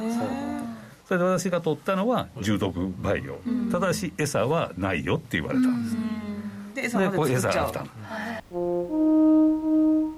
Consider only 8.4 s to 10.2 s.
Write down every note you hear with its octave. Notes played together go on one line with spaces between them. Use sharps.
F3
D#4
D#4